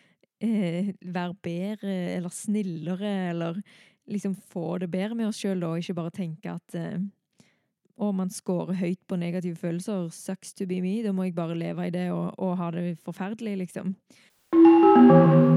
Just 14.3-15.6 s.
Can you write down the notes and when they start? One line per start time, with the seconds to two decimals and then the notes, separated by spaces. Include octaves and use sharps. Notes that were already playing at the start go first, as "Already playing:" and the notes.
14.53 E4
14.65 G#5
14.83 G4
14.96 B3
15.10 E3
15.24 D#3